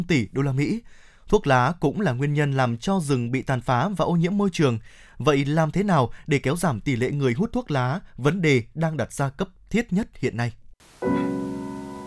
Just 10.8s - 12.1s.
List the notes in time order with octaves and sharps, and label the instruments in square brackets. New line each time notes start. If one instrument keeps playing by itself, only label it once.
[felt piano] C#2 B2 F#3 B4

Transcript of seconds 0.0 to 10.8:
tỷ đô la Mỹ. Thuốc lá cũng là nguyên nhân làm cho rừng bị tàn phá và ô nhiễm môi trường. Vậy làm thế nào để kéo giảm tỷ lệ người hút thuốc lá, vấn đề đang đặt ra cấp thiết nhất hiện nay?